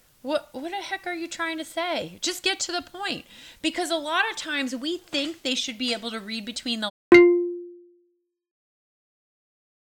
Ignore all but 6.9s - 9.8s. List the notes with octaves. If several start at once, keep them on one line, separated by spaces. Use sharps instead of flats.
F4 C7